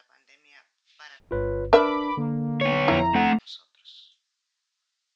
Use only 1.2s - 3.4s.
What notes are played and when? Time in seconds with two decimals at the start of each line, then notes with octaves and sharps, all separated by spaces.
1.31 G1 F4 B4 C#5
1.73 D4 A#4 B4 E5 B5 D6
2.17 D3 A#3
2.61 B3 C#5
2.88 F2 E4 A#5
3.15 A3 C4 A4 F#5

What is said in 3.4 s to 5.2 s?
nosotros.